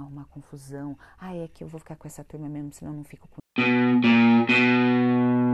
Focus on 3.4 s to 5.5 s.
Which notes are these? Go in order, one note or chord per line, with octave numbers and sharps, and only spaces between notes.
B2
A#2
B2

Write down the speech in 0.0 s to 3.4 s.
arrumar confusão. Ah, é que eu vou ficar com essa turma mesmo, senão eu não fico com